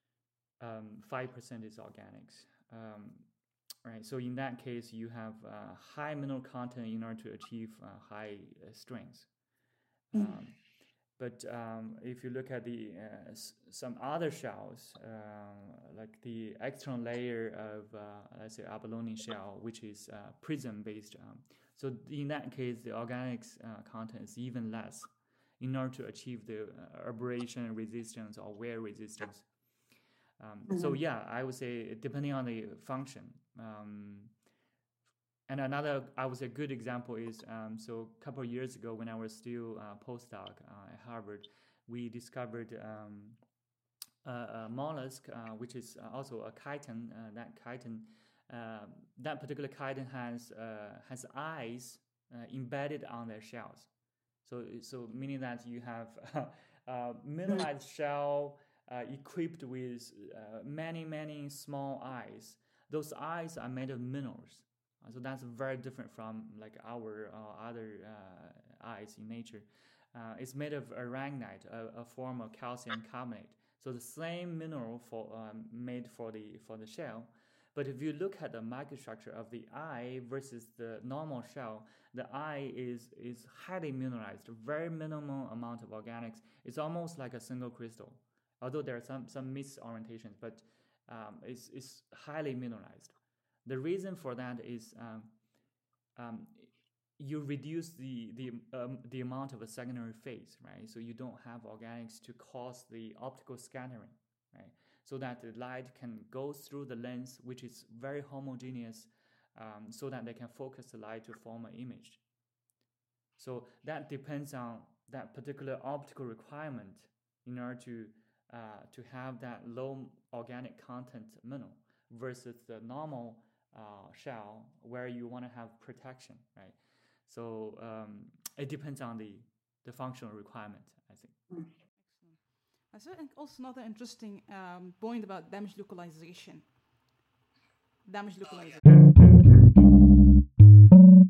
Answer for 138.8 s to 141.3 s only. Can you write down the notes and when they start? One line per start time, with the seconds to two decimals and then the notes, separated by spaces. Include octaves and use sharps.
138.86 D3 F3
139.16 E2 A#2 F3 F#3
139.43 A#1 G2 B2
139.76 C2 G3 G#3 D4
140.60 G#2
140.92 F#3 G#3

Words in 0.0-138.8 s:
um, 5% is organics. Um, right. So in that case, you have uh, high mineral content in order to achieve uh, high uh, strength. Mm. Um, but um, if you look at the uh, s- some other shells, uh, like the external layer of uh, let's say abalone shell, which is prism based, um, so in that case, the organics content is even less in order to achieve the abrasion resistance or wear resistance. Um, mm-hmm. So yeah, I would say depending on the function, um, and another, I would say, good example is um, so a couple of years ago when I was still a postdoc uh, at Harvard, we discovered um, a, a, mollusk, uh, which is also a chiton. Uh, that chiton, uh, that particular chiton has uh, has eyes embedded on their shells. So, so meaning that you have a mineralized shell equipped with many many small eyes. Those eyes are made of minerals. Uh, so that's very different from like our uh, other uh, eyes in nature. Uh, it's made of aragonite, a, a, form of calcium carbonate. So the same mineral for um, made for the for the shell. But if you look at the microstructure of the eye versus the normal shell, the eye is is highly mineralized, very minimal amount of organics. It's almost like a single crystal, although there are some some misorientations, but um, it's it's highly mineralized. The reason for that is um, um, you reduce the the um, the amount of a secondary phase, right? So you don't have organics to cause the optical scattering, right? So that the light can go through the lens, which is very homogeneous, um, so that they can focus the light to form an image. So that depends on that particular optical requirement in order to uh, to have that low organic content mineral versus the normal uh, shell where you want to have protection, right? So um, it depends on the, the functional requirement, I think. Excellent. I think also another interesting um, point about damage localization. Damage localization.